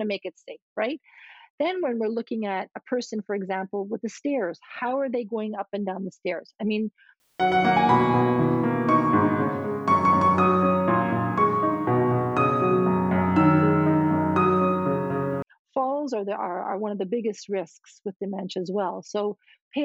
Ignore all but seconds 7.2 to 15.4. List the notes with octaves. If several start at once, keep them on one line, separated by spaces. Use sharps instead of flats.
F#3 F#5
F#5
A#3 F#5
G#5
B2 B5
B2
E3
A#3
D#4 C#6
G#2
C#3
G#3
F#2 C#6
C#6
F#2
C#6
F#3 D#6
C#4
A#2
A#2
G#3 C#6
D#4
B2
B2
C#3 D#6
F#3
F#2
F#2
D#3 E6
G#3
D#4
F#2
F#3 D#6
C#4
C#3
C#3